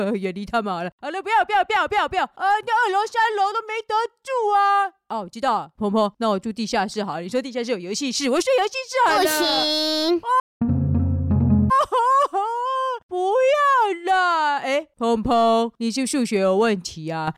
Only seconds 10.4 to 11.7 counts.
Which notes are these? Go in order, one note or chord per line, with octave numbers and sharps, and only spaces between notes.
A#3
F2 C#3 C4
A#3
C4
F2 C3 G#3
A#3
G#3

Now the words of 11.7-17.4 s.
吼吼，不要啦！哎，鹏鹏，你是数学有问题啊？